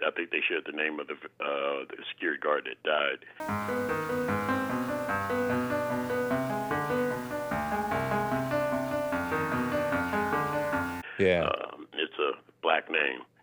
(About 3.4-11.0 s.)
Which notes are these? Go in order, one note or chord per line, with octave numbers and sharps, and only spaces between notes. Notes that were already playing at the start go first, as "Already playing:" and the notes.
Already playing: D#4
G#2
B3
D#3
B3
G#2
C4
B2
D4
G2
B3
B2
D4
B2
B3
C3
G#3
D3
B3
B2
D4
D2
G#3
C2
G#3
C3
D4
C3
D4
F2
D#3
B2
D4
F2
G#3
D3
D4
F2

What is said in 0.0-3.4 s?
I think they shared the name of the uh, the security guard that died.